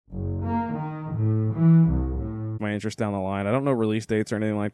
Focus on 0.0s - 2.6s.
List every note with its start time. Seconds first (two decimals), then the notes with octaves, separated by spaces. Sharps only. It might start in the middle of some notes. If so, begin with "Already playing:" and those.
0.12 F#1
0.44 A#3
0.75 D#3
1.13 A2
1.54 E3
1.89 C2
2.18 A2